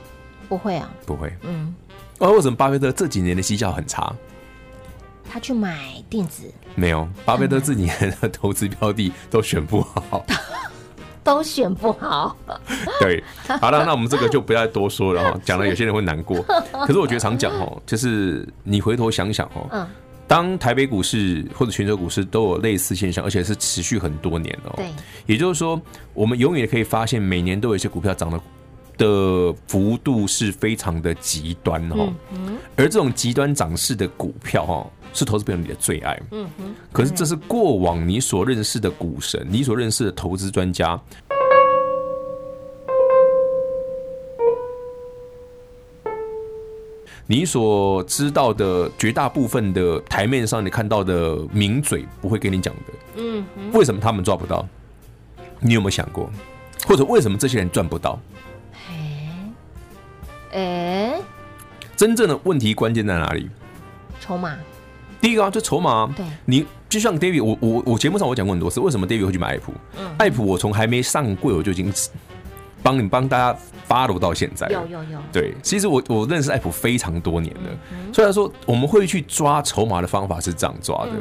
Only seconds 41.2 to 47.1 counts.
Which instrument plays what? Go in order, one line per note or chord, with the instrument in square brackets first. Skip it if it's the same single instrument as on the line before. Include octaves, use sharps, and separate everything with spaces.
[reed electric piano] C#5
C5
C#5
C5
B4
C5
A#4
B4
A4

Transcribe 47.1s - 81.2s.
你所知道的绝大部分的台面上你看到的名嘴不会跟你讲的。嗯哼。为什么他们抓不到？你有没有想过？或者为什么这些人赚不到？哎，哎，真正的问题关键在哪里？筹码。第一个啊，就筹码啊。对，你就像 David，我我我节目上我讲过很多次，为什么 David 会去买爱普？嗯，爱普我从还没上柜我就已经帮你帮大家 follow 到现在了。有有有。对，其实我我认识爱普非常多年了，虽然说我们会去抓筹码的方法是这样抓的。